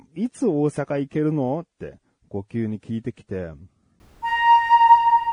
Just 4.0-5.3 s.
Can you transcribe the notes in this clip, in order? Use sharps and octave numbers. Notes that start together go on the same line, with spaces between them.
A#5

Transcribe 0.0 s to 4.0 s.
いつ大阪行けるの？って、こう急に聞いてきて、